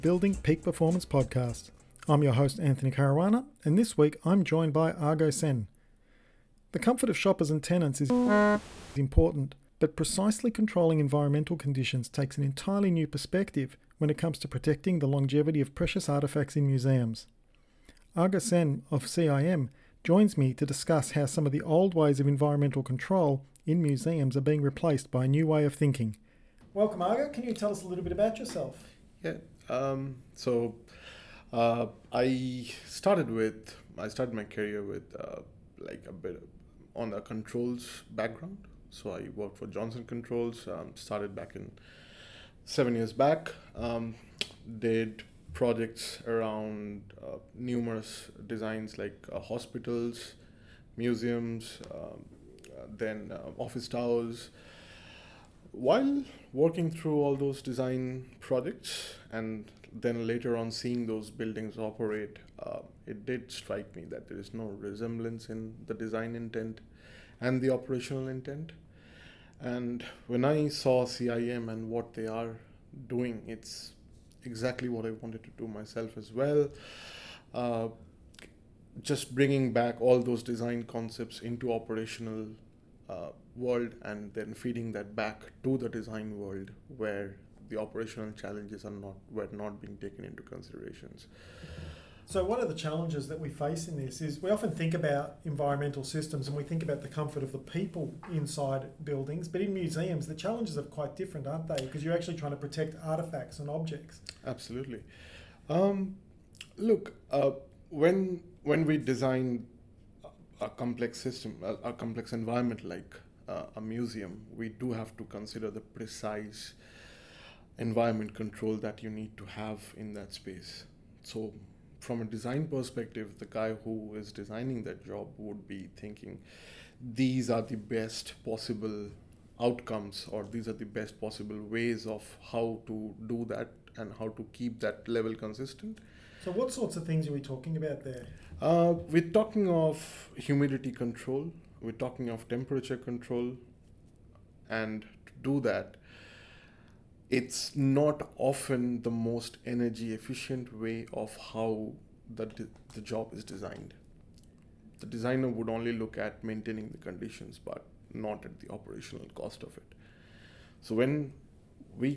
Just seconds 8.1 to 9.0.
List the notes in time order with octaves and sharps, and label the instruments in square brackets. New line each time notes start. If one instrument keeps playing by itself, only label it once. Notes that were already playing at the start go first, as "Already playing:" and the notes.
Already playing: [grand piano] B3
[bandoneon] G#3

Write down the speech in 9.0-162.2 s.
important, but precisely controlling environmental conditions takes an entirely new perspective when it comes to protecting the longevity of precious artifacts in museums. Argo Sen of CIM joins me to discuss how some of the old ways of environmental control in museums are being replaced by a new way of thinking. Welcome, Argo. Can you tell us a little bit about yourself? Yeah. Um, so uh, I started with I started my career with uh, like a bit on the controls background. So I worked for Johnson Controls. Um, started back in seven years back. Um, did projects around uh, numerous designs like uh, hospitals, museums, um, uh, then uh, office towers while working through all those design projects and then later on seeing those buildings operate, uh, it did strike me that there is no resemblance in the design intent and the operational intent. And when I saw CIM and what they are doing, it's exactly what I wanted to do myself as well. Uh, just bringing back all those design concepts into operational uh, world and then feeding that back to the design world where the operational challenges are not were not being taken into considerations. So one of the challenges that we face in this is we often think about environmental systems and we think about the comfort of the people inside buildings, but in museums the challenges are quite different, aren't they? Because you're actually trying to protect artifacts and objects. Absolutely. Um, look, uh, when when we design a complex system, a, a complex environment like uh, a museum, we do have to consider the precise environment control that you need to have in that space. So, from a design perspective, the guy who is designing that job would be thinking these are the best possible outcomes or these are the best possible ways of how to do that and how to keep that level consistent so, what sorts of things are we talking about there? Uh, we're talking of humidity control, we're talking of temperature control, and to do that, it's not often the most energy efficient way of how the, the job is designed. The designer would only look at maintaining the conditions, but not at the operational cost of it. So, when we